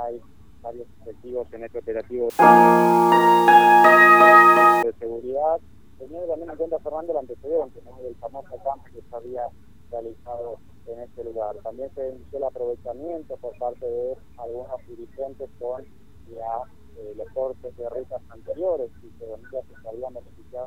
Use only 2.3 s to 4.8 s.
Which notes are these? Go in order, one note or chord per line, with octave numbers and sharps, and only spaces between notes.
F3 A#3 D#4 G#5
A#5
G#5
D#5
D#5
D#5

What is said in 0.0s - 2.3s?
hay varios efectivos en este operativo